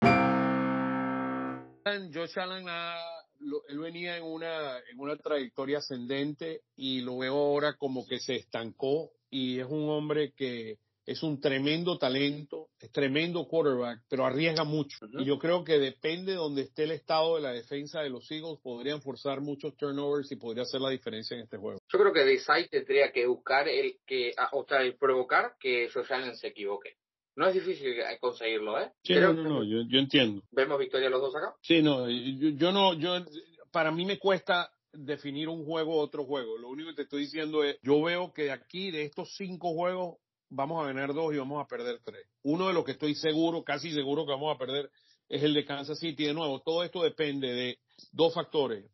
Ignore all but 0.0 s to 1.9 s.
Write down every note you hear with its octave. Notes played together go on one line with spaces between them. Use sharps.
C2 C3 F5 D7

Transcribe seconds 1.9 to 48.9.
Josh Allen lo, él venía en una en una trayectoria ascendente y lo veo ahora como que se estancó y es un hombre que es un tremendo talento, es tremendo quarterback, pero arriesga mucho. Uh -huh. Y yo creo que depende de donde esté el estado de la defensa de los Eagles, podrían forzar muchos turnovers y podría hacer la diferencia en este juego. Yo creo que Desai tendría que buscar el que, o sea, el provocar que Josh Allen se equivoque. No es difícil conseguirlo, ¿eh? Sí, no, no, no, yo, yo entiendo. ¿Vemos victoria los dos acá? Sí, no, yo, yo no, yo, para mí me cuesta definir un juego o otro juego. Lo único que te estoy diciendo es, yo veo que de aquí, de estos cinco juegos, vamos a ganar dos y vamos a perder tres. Uno de los que estoy seguro, casi seguro que vamos a perder, es el de Kansas City. De nuevo, todo esto depende de dos factores.